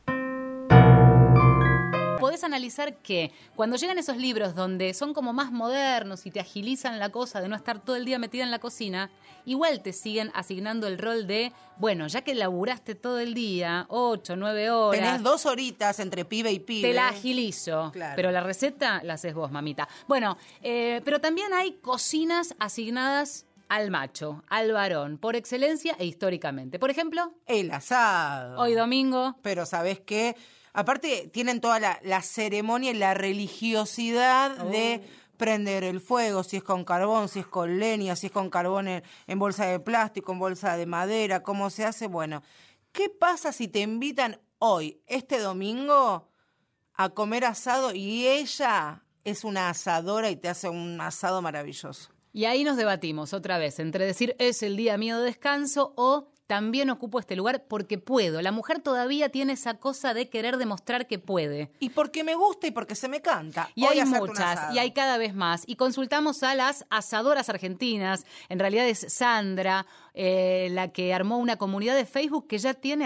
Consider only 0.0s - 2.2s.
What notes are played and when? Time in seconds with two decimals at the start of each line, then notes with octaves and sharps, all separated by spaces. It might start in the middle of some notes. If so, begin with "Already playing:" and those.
0.08 C4
0.70 C2 B2 F3 A#4 F#5
1.36 C6 D6
1.61 G#6 B6
1.93 C5 D#5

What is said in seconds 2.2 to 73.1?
Podés analizar que cuando llegan esos libros donde son como más modernos y te agilizan la cosa de no estar todo el día metida en la cocina, igual te siguen asignando el rol de, bueno, ya que laburaste todo el día, ocho, nueve horas. Tenés dos horitas entre pibe y pibe. Te la agilizo. Claro. Pero la receta la haces vos, mamita. Bueno, eh, pero también hay cocinas asignadas al macho, al varón, por excelencia e históricamente. Por ejemplo, El asado. hoy domingo. Pero ¿sabes qué? Aparte, tienen toda la, la ceremonia y la religiosidad Oh. de prender el fuego, si es con carbón, si es con leña, si es con carbón en, en bolsa de plástico, en bolsa de madera, cómo se hace. Bueno, ¿qué pasa si te invitan hoy, este domingo, a comer asado y ella es una asadora y te hace un asado maravilloso? Y ahí nos debatimos otra vez entre decir es el día mío de descanso o también ocupo este lugar porque puedo. La mujer todavía tiene esa cosa de querer demostrar que puede. Y porque me gusta y porque se me canta. Y Hoy hay muchas, y hay cada vez más. Y consultamos a las asadoras argentinas. En realidad es Sandra, eh, la que armó una comunidad de Facebook que ya tiene,